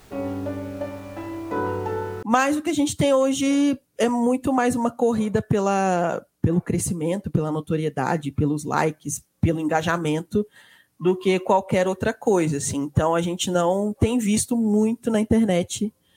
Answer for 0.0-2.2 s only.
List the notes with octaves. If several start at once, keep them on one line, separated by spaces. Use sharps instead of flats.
G2 D3 G3 C#4 C#5
D4 D5
D4 D5
E4 E5
G2 D3 F#3 A3 B4 B5
A4 A5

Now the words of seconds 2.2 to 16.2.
Mas o que a gente tem hoje é muito mais uma corrida pela, pelo crescimento, pela notoriedade, pelos likes, pelo engajamento, do que qualquer outra coisa. Assim. Então a gente não tem visto muito na internet